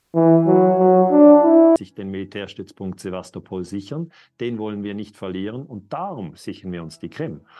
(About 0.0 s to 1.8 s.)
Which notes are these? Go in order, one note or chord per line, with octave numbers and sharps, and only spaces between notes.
E3
F#3
F#3
D4
E4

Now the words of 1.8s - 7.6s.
sich den Militärstützpunkt Sevastopol sichern. Den wollen wir nicht verlieren und darum sichern wir uns die Krim.